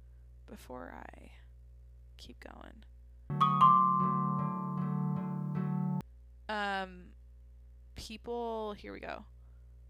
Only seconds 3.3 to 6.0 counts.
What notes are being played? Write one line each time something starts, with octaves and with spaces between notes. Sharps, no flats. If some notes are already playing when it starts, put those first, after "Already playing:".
Already playing: D3 F#3 A3
C#6 D#6
D3 C6 D6
F#3 A3
D3
F#3 A3
D3
F#3 A3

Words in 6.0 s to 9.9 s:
Um people here we go.